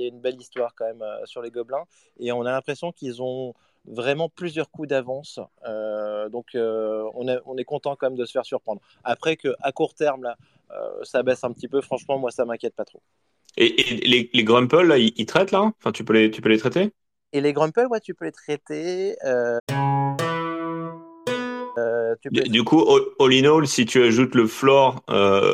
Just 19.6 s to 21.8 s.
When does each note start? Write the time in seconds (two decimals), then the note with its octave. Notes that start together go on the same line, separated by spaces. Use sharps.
19.69 C#3
20.19 E3
21.27 B3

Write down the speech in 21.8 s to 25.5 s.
Tu peux du, coup, all in all, si tu ajoutes le floor